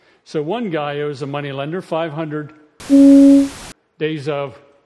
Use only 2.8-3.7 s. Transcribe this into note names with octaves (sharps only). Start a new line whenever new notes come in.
C#4